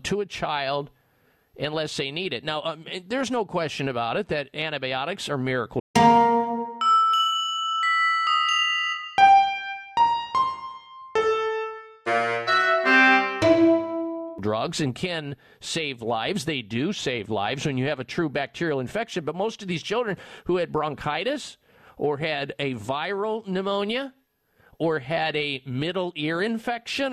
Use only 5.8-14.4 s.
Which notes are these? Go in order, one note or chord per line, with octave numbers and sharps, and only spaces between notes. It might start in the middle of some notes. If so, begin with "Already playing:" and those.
A#3
E6
F#7
B6
D#6
F7
G5
A#5
C6
A4
A#2
F#4 E5
G3 C4 G4
E4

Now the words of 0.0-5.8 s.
to a child unless they need it. Now, um, there's no question about it that antibiotics are miracle